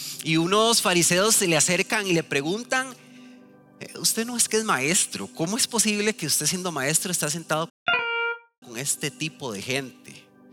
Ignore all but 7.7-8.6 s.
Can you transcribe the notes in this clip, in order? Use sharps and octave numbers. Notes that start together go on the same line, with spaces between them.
F5
B4
A#4